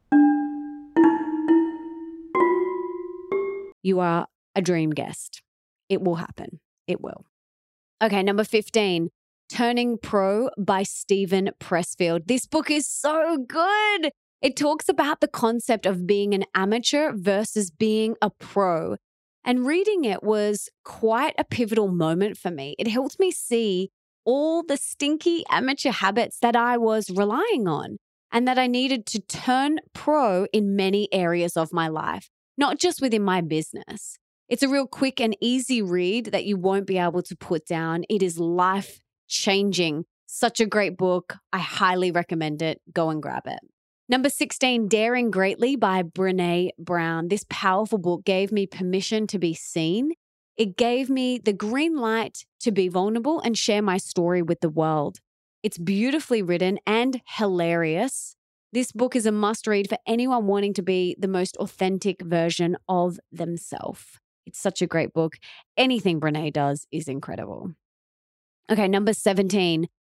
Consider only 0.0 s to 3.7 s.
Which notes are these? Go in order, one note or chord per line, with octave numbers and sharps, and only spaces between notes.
D4
E4
D#4
E4
F#4
F4
G4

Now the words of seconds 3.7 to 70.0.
You are a dream guest. It will happen. It will. Okay, number 15, Turning Pro by Steven Pressfield. This book is so good. It talks about the concept of being an amateur versus being a pro. And reading it was quite a pivotal moment for me. It helped me see all the stinky amateur habits that I was relying on and that I needed to turn pro in many areas of my life, not just within my business. It's a real quick and easy read that you won't be able to put down. It is life changing. Such a great book. I highly recommend it. Go and grab it. Number 16, Daring Greatly by Brene Brown. This powerful book gave me permission to be seen. It gave me the green light to be vulnerable and share my story with the world. It's beautifully written and hilarious. This book is a must read for anyone wanting to be the most authentic version of themselves. It's such a great book. Anything Brene does is incredible. Okay, number 17,